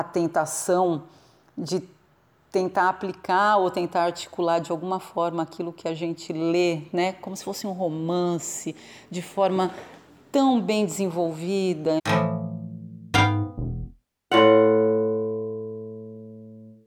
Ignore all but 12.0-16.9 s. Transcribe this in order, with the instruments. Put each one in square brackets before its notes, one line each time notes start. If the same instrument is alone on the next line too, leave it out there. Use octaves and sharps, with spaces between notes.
[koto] A2 E3 F3
[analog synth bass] G#2 [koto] B3 F5 G5
[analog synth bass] E1
[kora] A2 F4 F#5